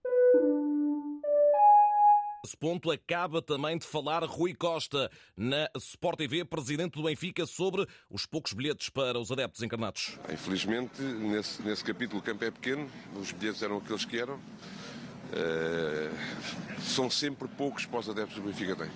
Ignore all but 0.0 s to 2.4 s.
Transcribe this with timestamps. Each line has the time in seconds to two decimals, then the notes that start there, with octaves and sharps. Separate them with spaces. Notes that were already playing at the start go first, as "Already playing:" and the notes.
0.05 B4
0.34 D4
1.23 D5
1.54 G#5